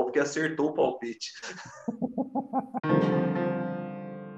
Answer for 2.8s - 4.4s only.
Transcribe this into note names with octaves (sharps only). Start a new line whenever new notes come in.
D#3
D3 F3 G3 C4
F3
F3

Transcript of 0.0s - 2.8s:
porque acertou o palpite.